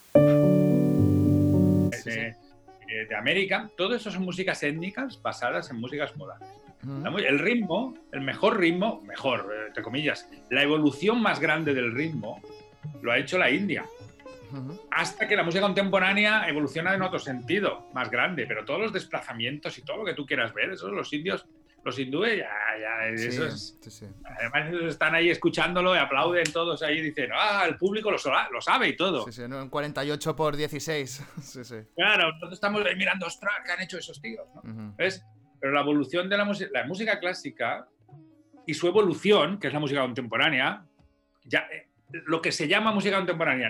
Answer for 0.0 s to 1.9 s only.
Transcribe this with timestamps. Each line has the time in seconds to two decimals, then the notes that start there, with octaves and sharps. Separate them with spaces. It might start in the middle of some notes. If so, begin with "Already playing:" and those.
0.15 D3 D5
0.43 F#3
0.70 B3
0.98 G2
1.25 D3
1.54 F#3